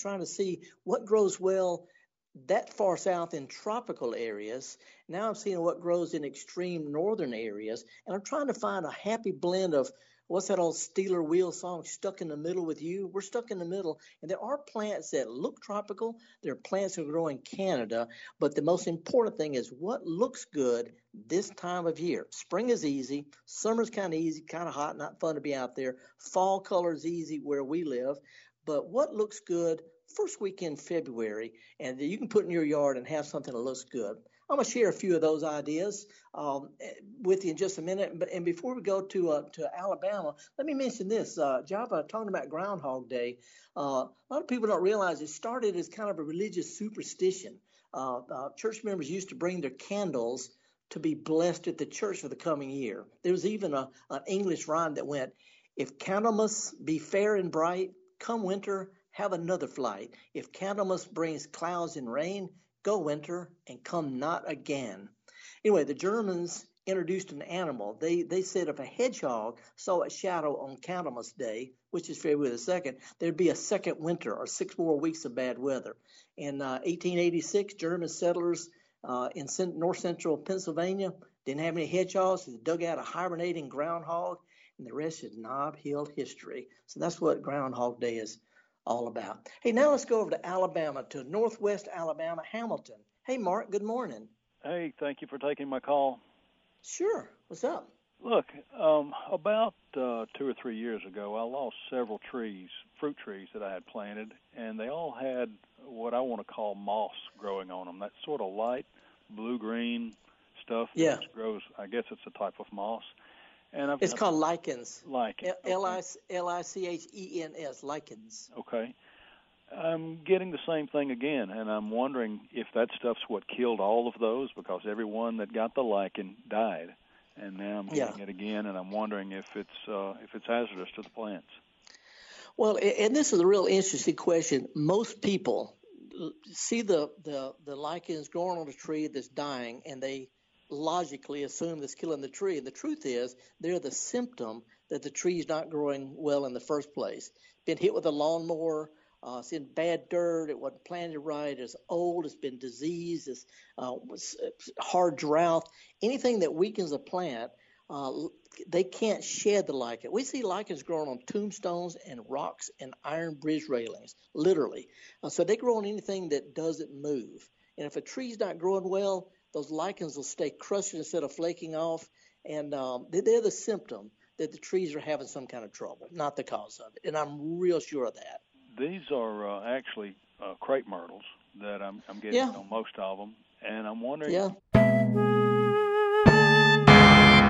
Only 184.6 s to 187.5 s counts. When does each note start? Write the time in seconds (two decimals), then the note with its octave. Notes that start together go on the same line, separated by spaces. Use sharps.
184.74 B2 G#3 A#3 E5
185.13 G#4
186.26 D3 A3 A#3 A5
186.87 G1 C#2 D3 E3 G#3 B3 C6 D6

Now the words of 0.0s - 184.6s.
trying to see what grows well that far south in tropical areas. Now I'm seeing what grows in extreme northern areas, and I'm trying to find a happy blend of what's that old Steeler Wheel song, Stuck in the Middle with You? We're stuck in the middle. And there are plants that look tropical. There are plants that grow in Canada. But the most important thing is what looks good this time of year. Spring is easy. Summer's kind of easy, kind of hot, not fun to be out there. Fall color is easy where we live. but what looks good first week in February, and you can put in your yard and have something that looks good. I'm going to share a few of those ideas um, with you in just a minute. But and before we go to uh, to Alabama, let me mention this. Uh, Java talking about Groundhog Day. Uh, a lot of people don't realize it started as kind of a religious superstition. Uh, uh, church members used to bring their candles to be blessed at the church for the coming year. There was even a, an English rhyme that went, "If Candlemas be fair and bright, come winter." Have another flight. If Candlemas brings clouds and rain, Go winter and come not again. Anyway, the Germans introduced an animal. They they said if a hedgehog saw a shadow on Candlemas Day, which is February the second, there'd be a second winter or six more weeks of bad weather. In uh, 1886, German settlers uh, in north central Pennsylvania didn't have any hedgehogs. So they dug out a hibernating groundhog, and the rest is knob hill history. So that's what Groundhog Day is all about. Hey, now let's go over to Alabama, to Northwest Alabama, Hamilton. Hey, Mark, good morning. Hey, thank you for taking my call. Sure. What's up? Look, um, about uh, two or three years ago, I lost several trees, fruit trees that I had planted, and they all had what I want to call moss growing on them. That sort of light blue green stuff yeah. that grows. I guess it's a type of moss. And I've, it's called lichens. Lichens. L I L I C H E N S. Lichens. Okay. I'm getting the same thing again, and I'm wondering if that stuff's what killed all of those because everyone that got the lichen died, and now I'm getting yeah. it again, and I'm wondering if it's uh, if it's hazardous to the plants. Well, and this is a real interesting question. Most people see the the the lichens growing on a tree that's dying, and they logically assume that's killing the tree. And the truth is, they're the symptom that the tree's not growing well in the first place. Been hit with a lawnmower, uh, it's in bad dirt, it wasn't planted right, it's old, it's been diseased, it's uh, hard drought. Anything that weakens a plant, uh, they can't shed the lichen. We see lichens growing on tombstones and rocks and iron bridge railings, literally. Uh, so they grow on anything that doesn't move. And if a tree's not growing well, those lichens will stay crushed instead of flaking off, and um, they're the symptom that the trees are having some kind of trouble, not the cause of it. And I'm real sure of that. These are uh, actually uh, crepe myrtles that I'm, I'm getting yeah. on most of them, and I'm wondering, yeah.